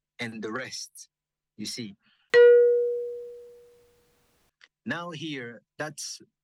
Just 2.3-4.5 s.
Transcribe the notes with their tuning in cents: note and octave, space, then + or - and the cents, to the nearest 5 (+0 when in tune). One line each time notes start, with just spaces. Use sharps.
B4 -45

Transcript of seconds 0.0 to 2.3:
and the rest. You see,